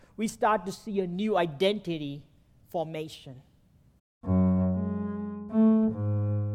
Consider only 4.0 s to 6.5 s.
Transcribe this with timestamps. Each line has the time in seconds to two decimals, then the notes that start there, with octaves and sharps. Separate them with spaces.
4.25 F#2
4.74 G#3
5.51 A3
5.91 G#2